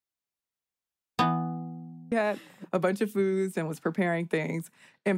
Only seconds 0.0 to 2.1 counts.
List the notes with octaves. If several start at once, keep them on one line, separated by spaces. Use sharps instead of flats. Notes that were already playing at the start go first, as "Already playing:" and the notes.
E3 B3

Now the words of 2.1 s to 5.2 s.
had a bunch of foods and was preparing things. In